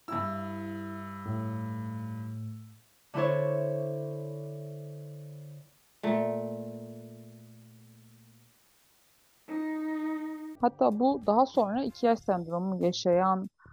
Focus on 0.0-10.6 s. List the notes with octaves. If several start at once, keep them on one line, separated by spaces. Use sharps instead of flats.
G2 E4 E6
A2
D3 D4 E4 A4 C5 C#5
A#2 A3
D#4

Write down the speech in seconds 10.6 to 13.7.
Hatta bu daha sonra iki yaş sendromu yaşayan